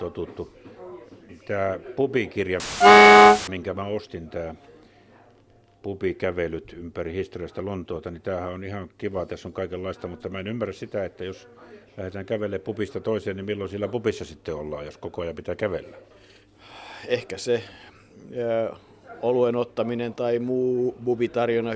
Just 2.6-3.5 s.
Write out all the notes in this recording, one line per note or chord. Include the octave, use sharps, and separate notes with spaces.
G#3 F#5